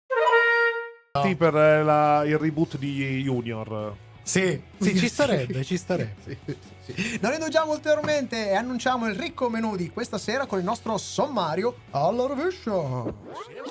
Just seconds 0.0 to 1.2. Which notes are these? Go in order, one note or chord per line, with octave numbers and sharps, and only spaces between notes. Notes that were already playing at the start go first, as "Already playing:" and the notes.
C5
A#4
D#5
B5
A#4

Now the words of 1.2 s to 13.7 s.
audio. per eh, la- il reboot di Junior. Sì, sì, ci starebbe, ci starebbe. Non indugiamo ulteriormente e annunciamo il ricco menù di questa sera con il nostro sommario alla rovescia.